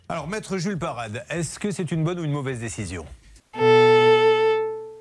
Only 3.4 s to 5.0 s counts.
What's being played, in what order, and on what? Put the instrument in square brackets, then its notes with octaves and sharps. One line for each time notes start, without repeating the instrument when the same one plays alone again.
[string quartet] B2 A4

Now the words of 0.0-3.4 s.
Alors, maître Jules Parade, est-ce que c'est une bonne ou une mauvaise décision?